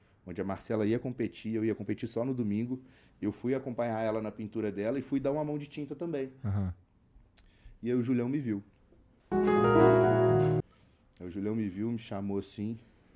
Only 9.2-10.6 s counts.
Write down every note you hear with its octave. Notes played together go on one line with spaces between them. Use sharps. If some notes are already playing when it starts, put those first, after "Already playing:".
G#3 F#4
G#4
A#2
A#4
E4
C#4 F#4
A#2 F#4
D#3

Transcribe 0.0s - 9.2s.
onde a Marcela ia competir, eu ia competir só no domingo. Eu fui acompanhar ela na pintura dela e fui dar uma mão de tinta também. aham. E aí o Julião me viu.